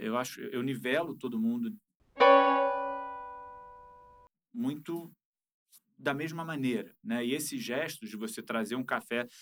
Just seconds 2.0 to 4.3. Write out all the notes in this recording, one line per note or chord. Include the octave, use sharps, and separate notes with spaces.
C#4 B4 C#5 D5 G5 C#6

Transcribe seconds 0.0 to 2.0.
Eu acho, eu nivelo todo mundo